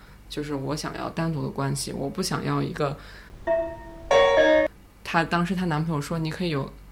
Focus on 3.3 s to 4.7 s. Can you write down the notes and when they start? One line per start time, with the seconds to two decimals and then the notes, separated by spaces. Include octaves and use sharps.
3.47 E4 E5 A#5
4.11 A#4 C#5 F#5 G5 A#5
4.37 D#4 D5 D#5